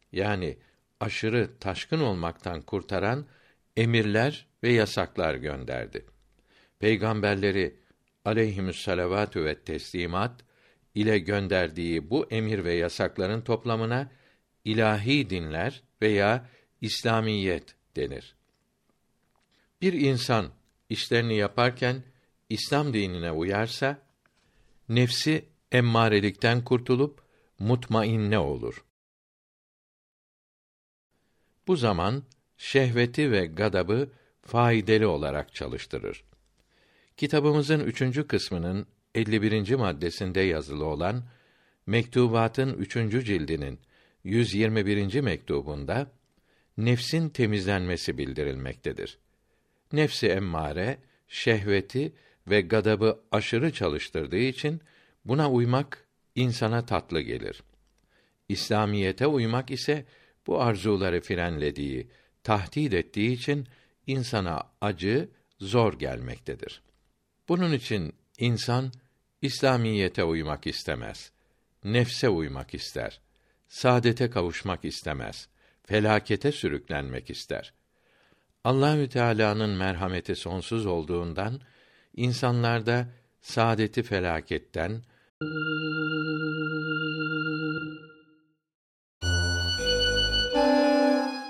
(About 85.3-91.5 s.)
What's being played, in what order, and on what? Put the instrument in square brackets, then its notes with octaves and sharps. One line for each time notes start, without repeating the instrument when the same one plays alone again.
[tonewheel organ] D#3 F6
[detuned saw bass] F2 [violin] F#6
[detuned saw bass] G#1 [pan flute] B4
[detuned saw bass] C4 [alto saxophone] D4 [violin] G#5